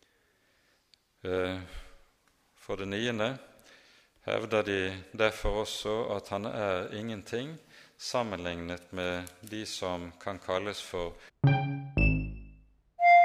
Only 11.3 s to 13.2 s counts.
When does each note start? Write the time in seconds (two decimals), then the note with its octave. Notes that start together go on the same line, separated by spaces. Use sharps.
11.44 C#3 G5
11.97 G#1 E7
13.00 F5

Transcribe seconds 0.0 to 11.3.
Eh, for det niende hevder de derfor også at han er ingenting sammenlignet med de som kan kalles for